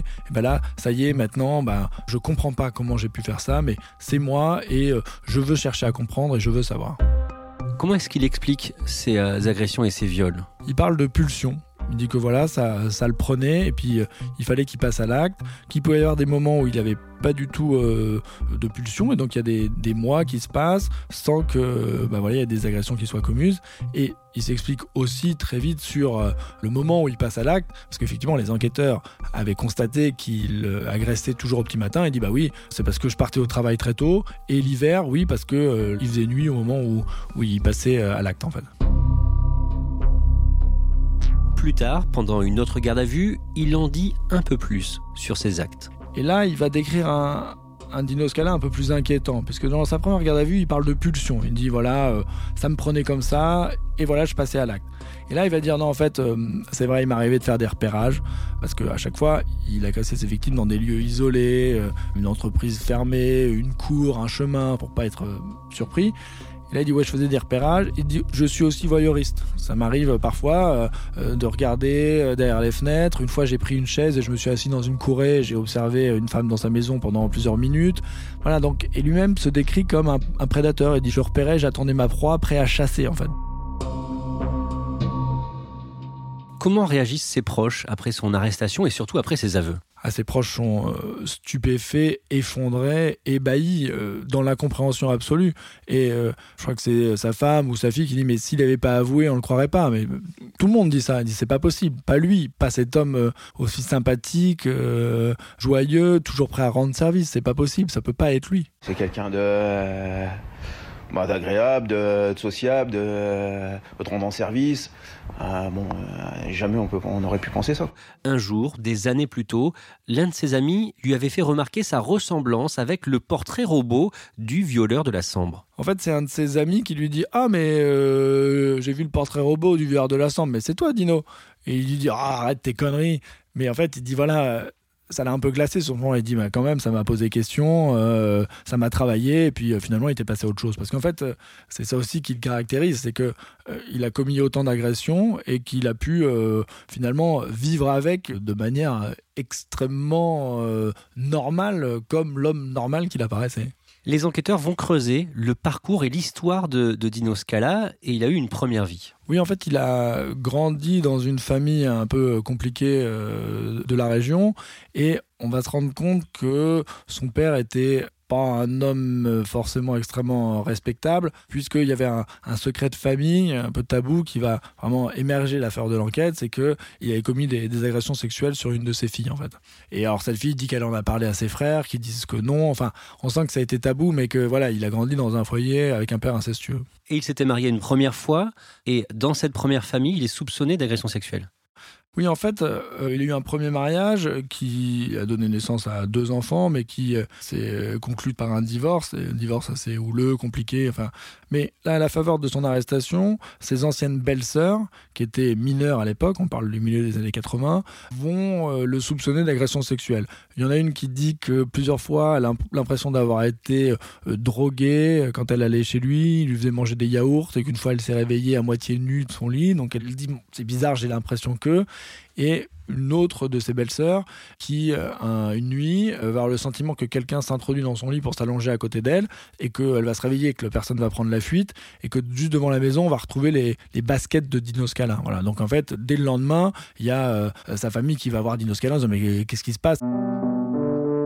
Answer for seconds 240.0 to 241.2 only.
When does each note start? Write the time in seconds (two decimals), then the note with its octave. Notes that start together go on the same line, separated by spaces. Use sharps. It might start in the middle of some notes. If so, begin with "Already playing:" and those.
Already playing: B2
240.12 G3
240.42 B2
240.73 D3
241.04 D3